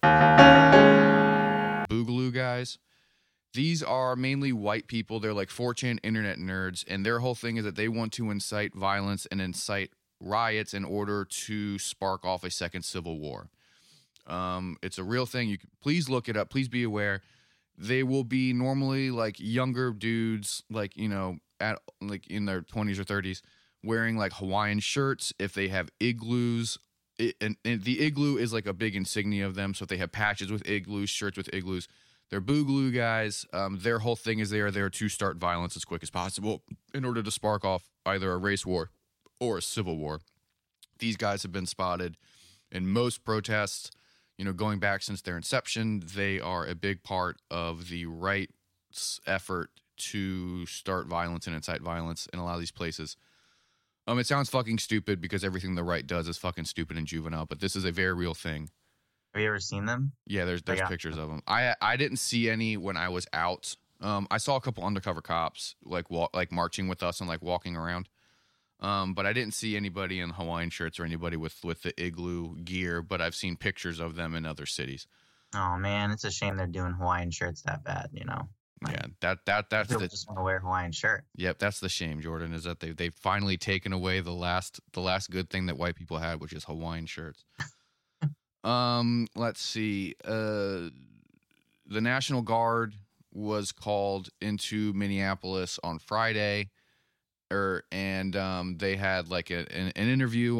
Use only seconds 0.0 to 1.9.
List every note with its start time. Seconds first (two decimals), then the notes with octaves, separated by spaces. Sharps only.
0.03 D#2
0.21 D#2
0.38 D#2 C#4
0.55 D#2
0.72 G#3 C#4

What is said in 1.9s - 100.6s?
Boogaloo guys. These are mainly white people. They're like 4chan internet nerds, and their whole thing is that they want to incite violence and incite riots in order to spark off a second civil war. Um, it's a real thing. You can, please look it up. Please be aware. They will be normally like younger dudes, like you know, at like in their twenties or thirties, wearing like Hawaiian shirts. If they have igloos, it, and, and the igloo is like a big insignia of them. So if they have patches with igloos, shirts with igloos, they're boogaloo guys. Um, their whole thing is they are there to start violence as quick as possible in order to spark off either a race war or a civil war. These guys have been spotted in most protests. You know, going back since their inception, they are a big part of the right's effort to start violence and incite violence in a lot of these places. Um, it sounds fucking stupid because everything the right does is fucking stupid and juvenile, but this is a very real thing. Have you ever seen them? Yeah, there's there's pictures of them. I I didn't see any when I was out. Um, I saw a couple undercover cops like walk, like marching with us and like walking around. Um, but I didn't see anybody in Hawaiian shirts or anybody with with the igloo gear. But I've seen pictures of them in other cities. Oh man, it's a shame they're doing Hawaiian shirts that bad. You know, Yeah, that that that's the just want to wear Hawaiian shirt. Yep, that's the shame, Jordan, is that they they've finally taken away the last the last good thing that white people had, which is Hawaiian shirts. um, let's see. Uh the National Guard was called into Minneapolis on Friday. Er, and um, they had like a, an, an interview